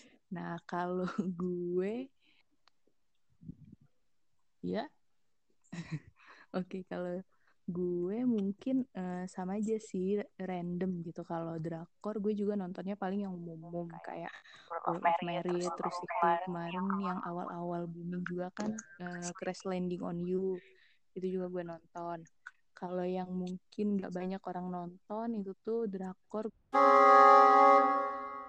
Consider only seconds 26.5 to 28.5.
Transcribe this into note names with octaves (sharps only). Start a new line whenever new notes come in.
C4 C#4 G#4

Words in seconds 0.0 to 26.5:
Nah, kalau gue ya Oke, okay, kalau gue mungkin uh, sama aja sih random gitu. Kalau drakor gue juga nontonnya paling yang umum kayak World of Merit terus itu kemarin yang awal-awal booming juga kan uh, Crash Landing on You. Itu juga gue nonton. Kalau yang mungkin gak banyak orang nonton itu tuh drakor.